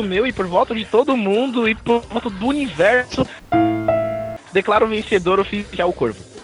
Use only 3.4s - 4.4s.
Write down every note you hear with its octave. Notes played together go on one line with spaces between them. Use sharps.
A2 F5
E5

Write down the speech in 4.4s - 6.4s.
declaro vencedor oficial o Corvo.